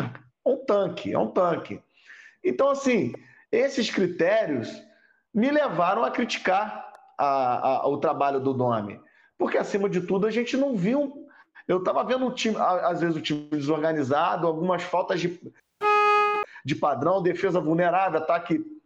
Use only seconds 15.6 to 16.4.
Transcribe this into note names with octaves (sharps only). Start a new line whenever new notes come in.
G#4